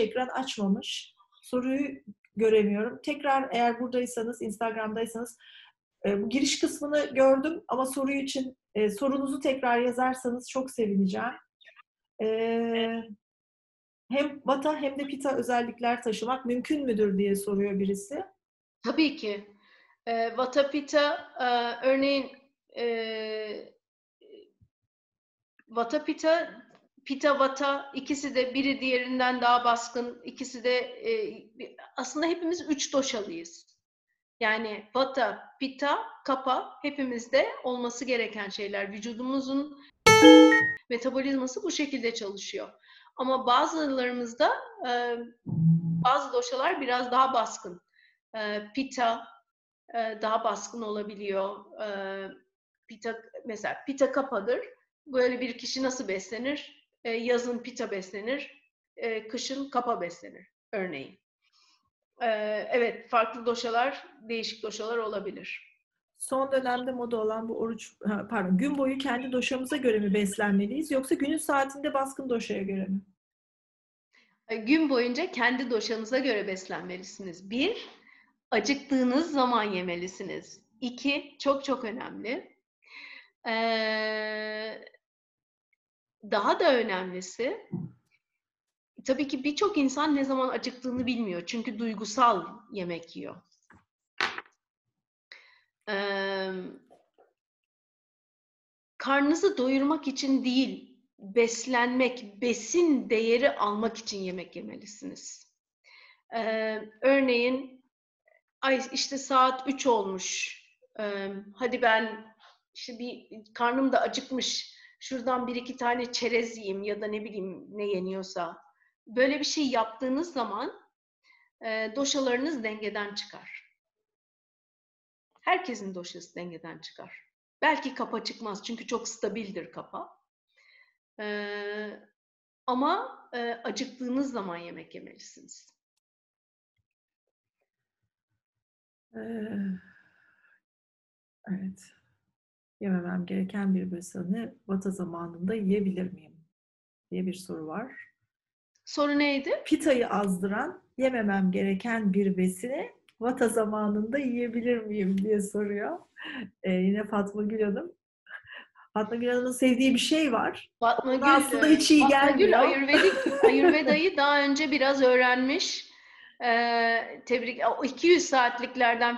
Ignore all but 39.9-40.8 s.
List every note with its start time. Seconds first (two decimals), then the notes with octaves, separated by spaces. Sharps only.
40.07 A4
40.22 D#4 B4 G7
40.52 A#6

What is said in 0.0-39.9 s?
ekran açmamış. Soruyu göremiyorum. Tekrar eğer buradaysanız, Instagram'daysanız e, bu giriş kısmını gördüm ama soruyu için e, sorunuzu tekrar yazarsanız çok sevineceğim. E, hem vata hem de pita özellikler taşımak mümkün müdür diye soruyor birisi. Tabii ki. Vata pita örneğin vata pita pita vata ikisi de biri diğerinden daha baskın ikisi de e, aslında hepimiz üç doşalıyız. Yani vata, pita, kapa hepimizde olması gereken şeyler. Vücudumuzun